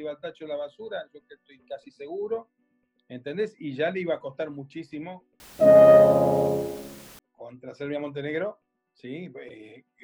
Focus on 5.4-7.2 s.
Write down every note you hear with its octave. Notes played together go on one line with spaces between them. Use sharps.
F2 C#3 G#3 C#4 D#5